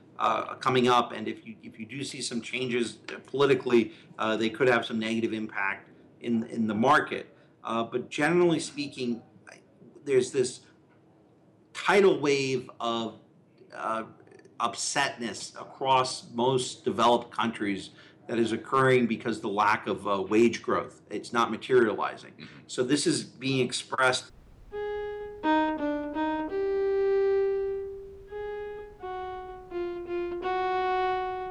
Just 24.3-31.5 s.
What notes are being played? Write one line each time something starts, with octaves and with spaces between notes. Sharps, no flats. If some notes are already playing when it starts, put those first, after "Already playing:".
G#4
D#4
D4
D#4
G4
G#4
F#4
F4
F4
F#4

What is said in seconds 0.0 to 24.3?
uh, coming up, and if you if you do see some changes politically, uh, they could have some negative impact in in the market. Uh, but generally speaking, there's this tidal wave of uh, upsetness across most developed countries that is occurring because the lack of uh, wage growth. It's not materializing. Mm-hmm. So this is being expressed